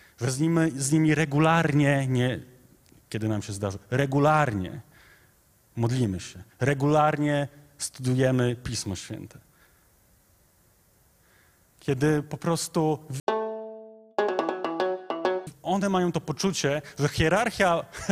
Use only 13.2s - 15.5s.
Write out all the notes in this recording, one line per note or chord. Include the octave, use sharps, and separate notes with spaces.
A3
G#3
F#3
E3
F#3
E3
F#3
E3
F#3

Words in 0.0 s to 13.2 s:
Że z nimi, z nimi regularnie, nie kiedy nam się zdarzy, regularnie modlimy się, regularnie studujemy Pismo Święte. Kiedy po prostu